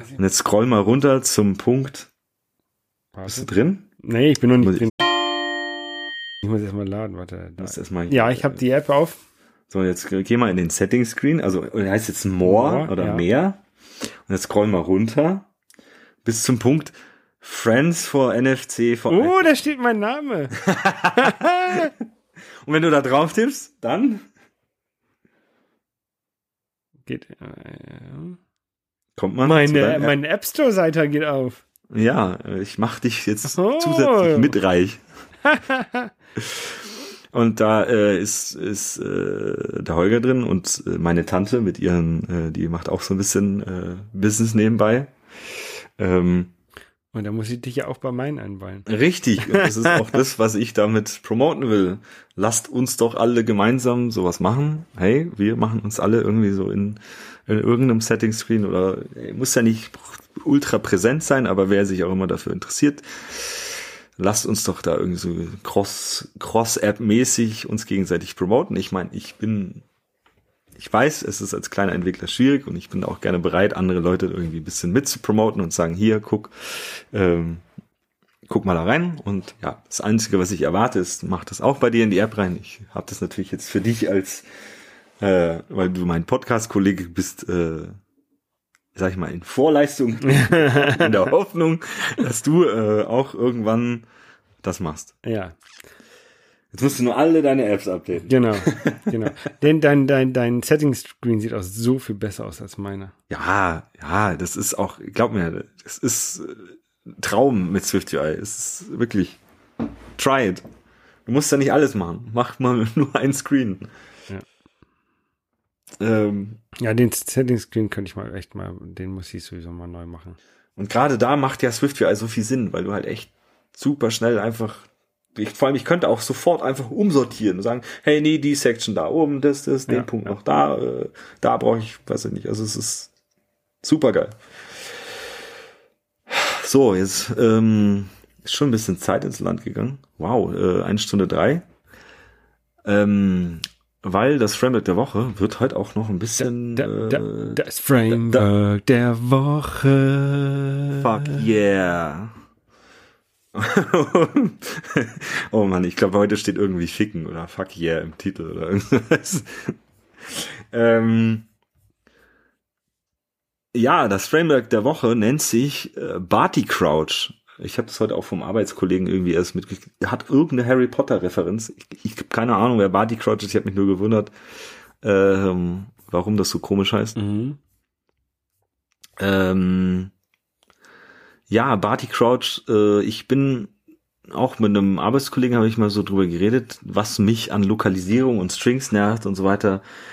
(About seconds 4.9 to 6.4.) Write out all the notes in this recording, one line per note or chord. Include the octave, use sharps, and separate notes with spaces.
D4 F4 A#6 G7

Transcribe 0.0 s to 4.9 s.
Und jetzt scroll mal runter zum Punkt. Warte. Bist du drin? Nee, ich bin noch nicht drin.